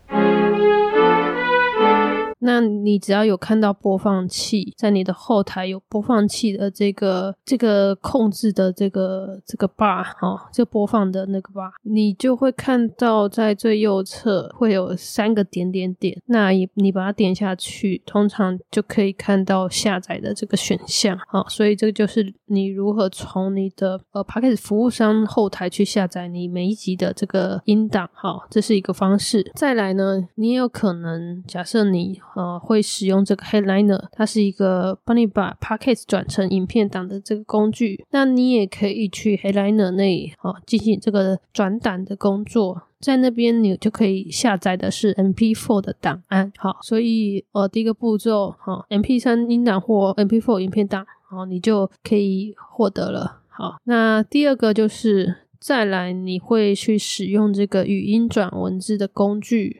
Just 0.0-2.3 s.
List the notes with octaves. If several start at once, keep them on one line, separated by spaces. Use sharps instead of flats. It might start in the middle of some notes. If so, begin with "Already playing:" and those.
F3 G#3 C#4 G#4
G#4
F3 B3 D4 A4
B4
G#3 B3 D4 A4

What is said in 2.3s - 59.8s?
那你只要有看到播放器，在你的后台有播放器的这个这个控制的这个这个 bar 哦，就播放的那个 bar，你就会看到在最右侧 会有三个点点点，那你你把它点下去，通常就可以看到下载的这个选项，好，所以这个就是你如何从你的呃 p a c k a g e 服务商后台去下载你每一集的这个音档，好，这是一个方式。再来呢，你也有可能假设你呃会使用这个 Headliner，它是一个帮你把 p a c k a g e 转成影片档的这个工具，那你也可以去 Headliner 那里哦进行这个转档的工作。在那边你就可以下载的是 MP4 的档案，好，所以呃第一个步骤，好，MP3 音档或 MP4 影片档，好，你就可以获得了。好，那第二个就是。再来，你会去使用这个语音转文字的工具。